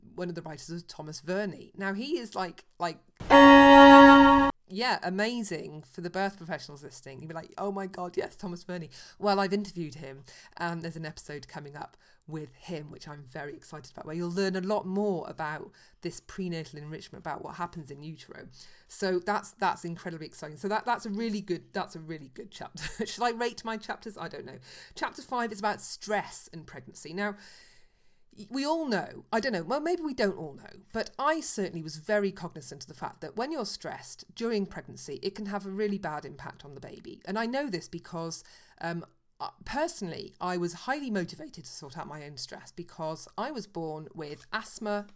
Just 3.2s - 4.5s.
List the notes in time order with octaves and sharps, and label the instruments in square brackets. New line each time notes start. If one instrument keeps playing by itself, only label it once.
[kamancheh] C#4 A#5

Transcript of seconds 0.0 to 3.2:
one of the writers was Thomas Verny. Now he is like like